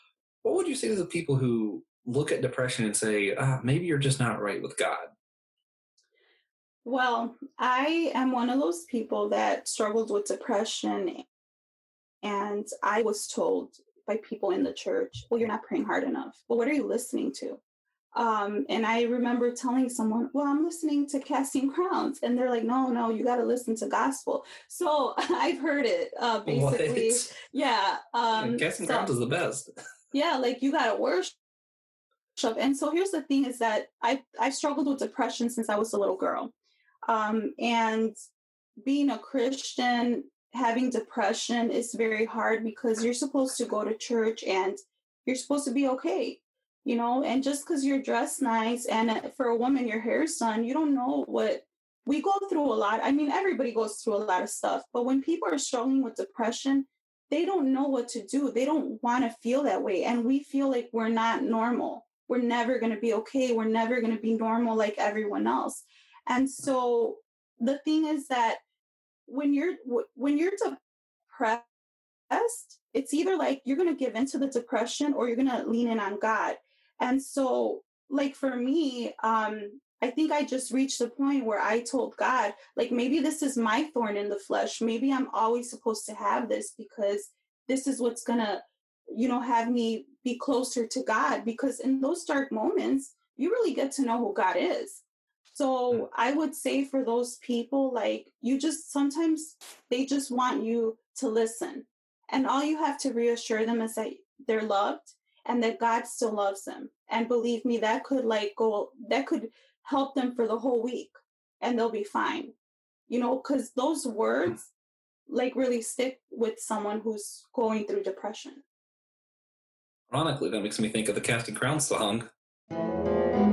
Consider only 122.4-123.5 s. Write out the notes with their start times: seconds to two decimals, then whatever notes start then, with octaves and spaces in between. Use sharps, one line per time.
122.71 E3 F3 A3
122.87 E2 F#3
123.06 F3 A#3
123.33 G#3 A#3 B3 G4